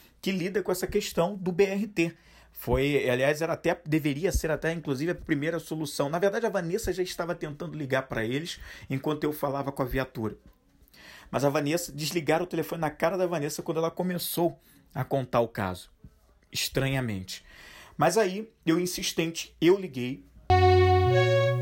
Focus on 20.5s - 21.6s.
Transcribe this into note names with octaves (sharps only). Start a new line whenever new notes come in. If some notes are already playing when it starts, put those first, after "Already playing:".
Already playing: F#2 F#4
B2
A#2 C#5
B2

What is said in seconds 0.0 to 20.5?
que lida com essa questão do BRT. Foi, aliás, era até deveria ser até inclusive a primeira solução. Na verdade, a Vanessa já estava tentando ligar para eles enquanto eu falava com a viatura. Mas a Vanessa desligaram o telefone na cara da Vanessa quando ela começou a contar o caso. Estranhamente. Mas aí, eu insistente, eu liguei